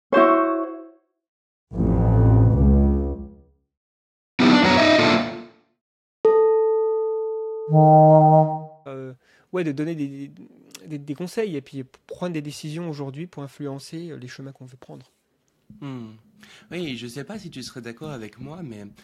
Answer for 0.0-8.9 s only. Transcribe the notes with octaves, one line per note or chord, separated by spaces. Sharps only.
E4 F#4 C5 C#5
A1 F2
C#2
B3 D#4 E4 G4
D4
F#2 B3 F#4 C#5 A#5
D#4 D#5 E5
A#3 D4 F4 A4 E5
A4
D#3